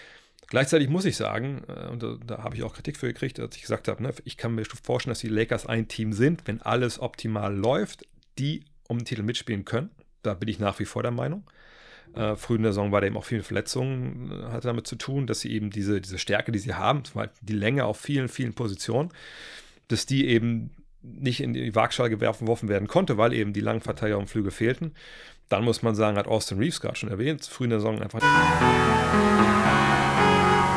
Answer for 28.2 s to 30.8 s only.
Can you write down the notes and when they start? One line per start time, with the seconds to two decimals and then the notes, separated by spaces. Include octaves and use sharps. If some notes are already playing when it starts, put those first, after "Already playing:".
Already playing: D3 B4
28.35 E2
28.61 B2 A4
28.87 A3
29.13 G#3 G#4
29.39 A2
29.65 C#2 F#4
29.91 C#2
30.17 F#2 G#4
30.43 F#4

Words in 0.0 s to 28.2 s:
Gleichzeitig muss ich sagen, äh, und da, da habe ich auch Kritik für gekriegt, dass ich gesagt habe, ne, ich kann mir vorstellen, dass die Lakers ein Team sind, wenn alles optimal läuft, die um den Titel mitspielen können. Da bin ich nach wie vor der Meinung. Äh, früh in der Saison war da eben auch viele Verletzungen, äh, hatte damit zu tun, dass sie eben diese, diese Stärke, die sie haben, die Länge auf vielen, vielen Positionen, dass die eben nicht in die Waagschale geworfen werden konnte, weil eben die langen Verteidiger und Flüge fehlten. Dann muss man sagen, hat Austin Reeves gerade schon erwähnt, früh in der Saison einfach